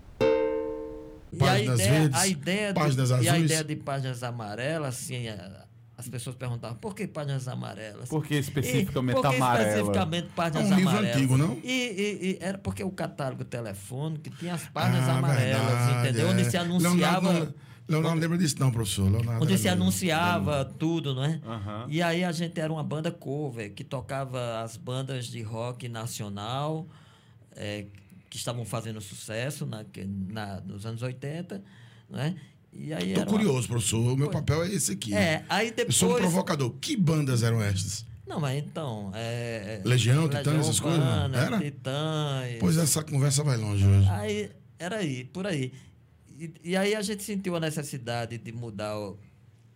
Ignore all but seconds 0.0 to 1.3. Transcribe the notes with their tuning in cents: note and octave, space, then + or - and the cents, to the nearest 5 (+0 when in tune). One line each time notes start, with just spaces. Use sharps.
D#4 +0 A4 +30 C5 +0